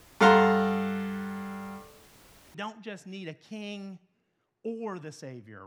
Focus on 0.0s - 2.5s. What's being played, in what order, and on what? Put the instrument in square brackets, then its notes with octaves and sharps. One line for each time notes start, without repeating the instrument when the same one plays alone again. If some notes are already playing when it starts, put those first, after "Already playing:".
[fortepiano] G2 A4 F5 F#5 A#5 C6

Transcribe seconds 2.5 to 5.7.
don't just need a king or the Savior,